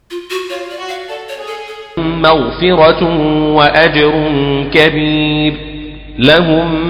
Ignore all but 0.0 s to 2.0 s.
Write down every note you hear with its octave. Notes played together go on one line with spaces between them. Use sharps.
F4
F#4
F4 C#5
D5
F#4
F5
A4 D5
C#5
G#4
A4
A4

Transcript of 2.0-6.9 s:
مغفرة وأجر كبير. لهم